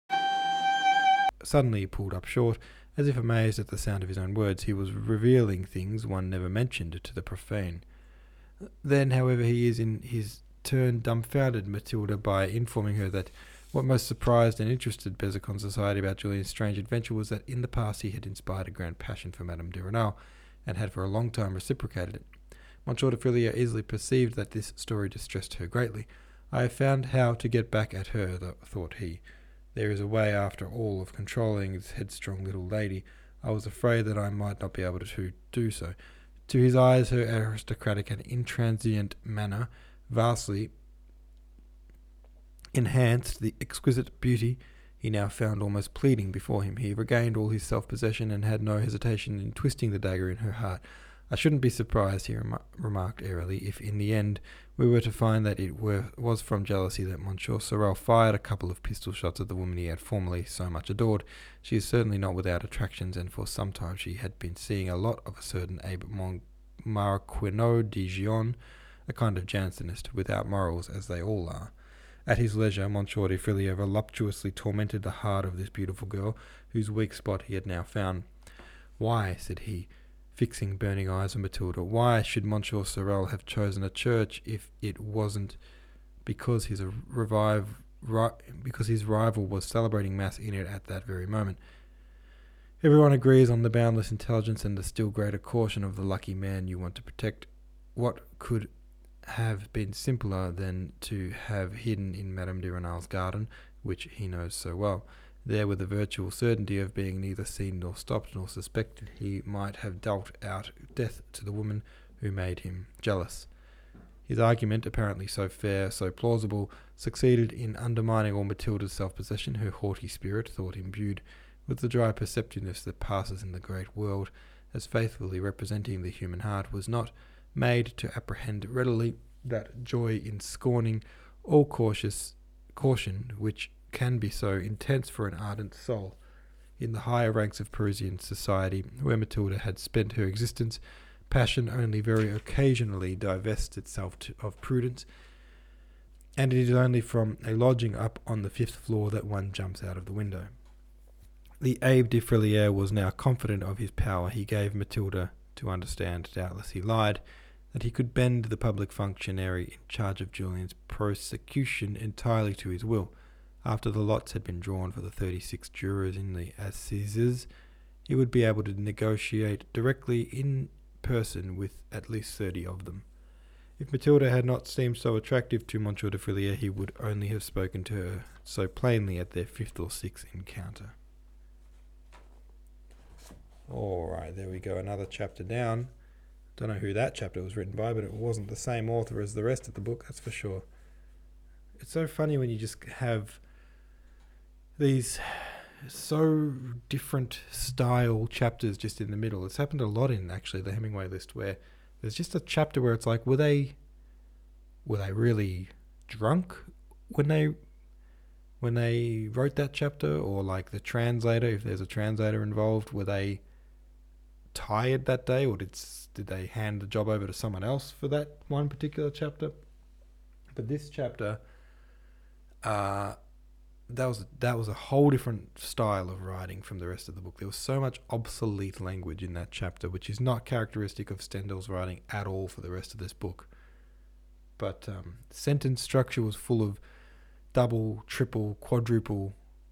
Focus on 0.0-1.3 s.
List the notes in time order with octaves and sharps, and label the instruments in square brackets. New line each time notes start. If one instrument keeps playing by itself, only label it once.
[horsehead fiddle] G5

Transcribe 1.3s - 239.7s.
suddenly he pulled up short, as if amazed at the sound of his own words. He was revealing things one never mentioned to the profane. Then, however, he is in his turn dumbfounded Matilda by informing her that what most surprised and interested Besançon society about Julien's strange adventure was that in the past he had inspired a grand passion for Madame de Renal, and had for a long time reciprocated it. Monsieur de Frilair easily perceived that this story distressed her greatly. I have found how to get back at her, thought he. There is a way, after all, of controlling this headstrong little lady. I was afraid that I might not be able to do so. To his eyes, her aristocratic and intransient manner vastly enhanced the exquisite beauty he now found almost pleading before him. He regained all his self possession and had no hesitation in twisting the dagger in her heart. I shouldn't be surprised, he rem- remarked airily, if in the end we were to find that it were, was from jealousy that Monsieur Sorel fired a couple of pistol shots at the woman he had formerly so much adored. She is certainly not without attractions, and for some time she had been seeing a lot of a certain Abbé Marquinot de Gion, a kind of Jansenist, without morals, as they all are. At his leisure, Monsieur de Frilair voluptuously tormented the heart of this beautiful girl, whose weak spot he had now found. Why, said he, fixing burning eyes on Matilda, why should Monsieur Sorel have chosen a church if it wasn't because his revive, ri- because his rival was celebrating mass in it at that very moment? Everyone agrees on the boundless intelligence and the still greater caution of the lucky man you want to protect. What could have been simpler than to have hidden in Madame de Renal's garden, which he knows so well. There, with the virtual certainty of being neither seen nor stopped nor suspected, he might have dealt out death to the woman who made him jealous. His argument, apparently so fair, so plausible, succeeded in undermining all Matilda's self possession, her haughty spirit, thought imbued with the dry perceptiveness that passes in the great world, as faithfully representing the human heart, was not made to apprehend readily that joy in scorning all cautious caution which can be so intense for an ardent soul. In the higher ranks of Parisian society, where Matilda had spent her existence, passion only very occasionally divests itself to, of prudence, and it is only from a lodging up on the fifth floor that one jumps out of the window. The Abbe de Frilair was now confident of his power. He gave Matilda to understand, doubtless he lied, that he could bend the public functionary in charge of Julian's prosecution entirely to his will. After the lots had been drawn for the 36 jurors in the assizes, he would be able to negotiate directly in person with at least 30 of them. If Matilda had not seemed so attractive to Monsieur de Frilair, he would only have spoken to her so plainly at their fifth or sixth encounter. All right, there we go, another chapter down. Don't know who that chapter was written by, but it wasn't the same author as the rest of the book, that's for sure. It's so funny when you just have these so different style chapters just in the middle. It's happened a lot in actually the Hemingway list where there's just a chapter where it's like, were they were they really drunk when they when they wrote that chapter or like the translator if there's a translator involved were they tired that day, or did did they hand the job over to someone else for that one particular chapter? But this chapter, uh, that was that was a whole different style of writing from the rest of the book. There was so much obsolete language in that chapter, which is not characteristic of Stendhal's writing at all for the rest of this book. But um, sentence structure was full of double, triple, quadruple,